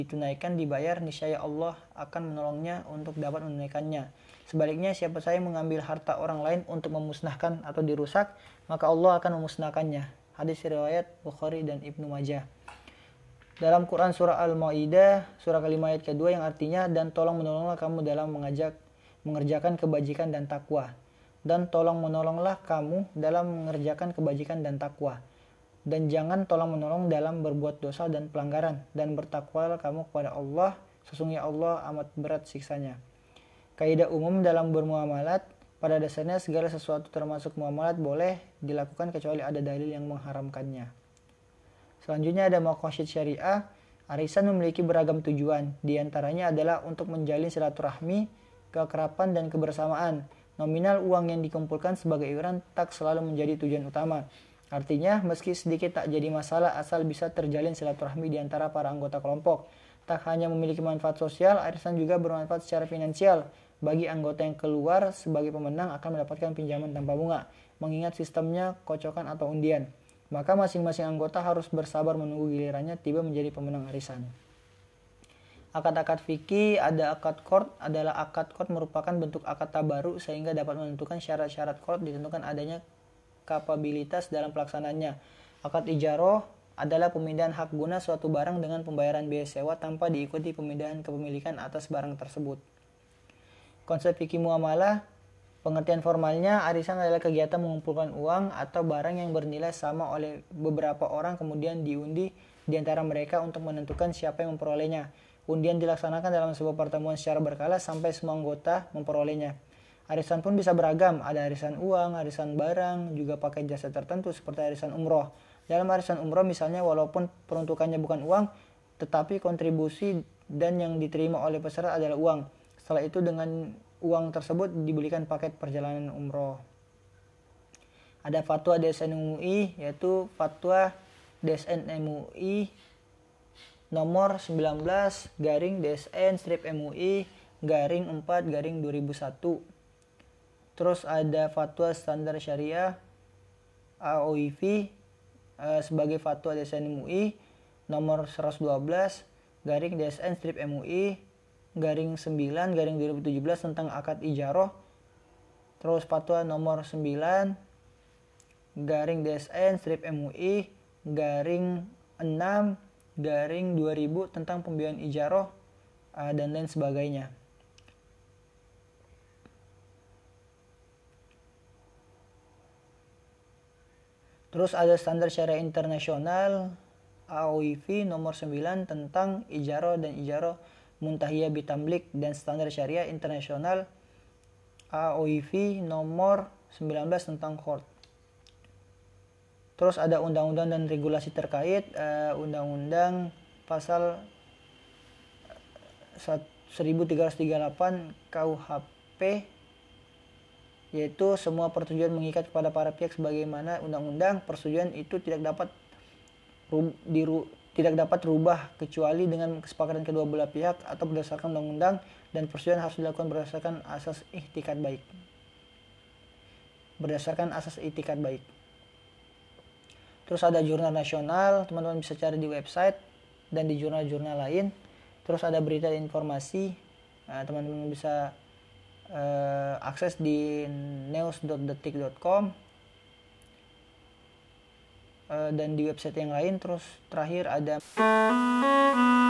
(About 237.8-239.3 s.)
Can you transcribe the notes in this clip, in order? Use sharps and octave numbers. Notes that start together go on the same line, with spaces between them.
A3
B3
C#4
B3